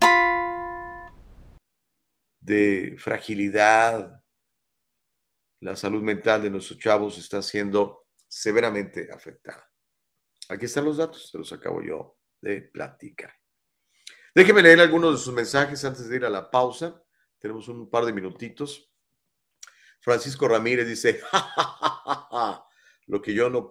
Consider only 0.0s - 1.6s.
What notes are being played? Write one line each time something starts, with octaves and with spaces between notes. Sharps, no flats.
F4 B5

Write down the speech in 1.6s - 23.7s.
de fragilidad, la salud mental de nuestros chavos está siendo severamente afectada. Aquí están los datos, se los acabo yo de platicar. Déjeme leer algunos de sus mensajes antes de ir a la pausa. Tenemos un par de minutitos. Francisco Ramírez dice, lo que yo no